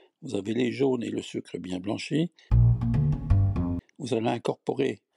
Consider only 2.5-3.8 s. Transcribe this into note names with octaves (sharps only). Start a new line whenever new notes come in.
A#1
A#3
D2
C#4
G2
F2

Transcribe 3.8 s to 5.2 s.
vous allez incorporer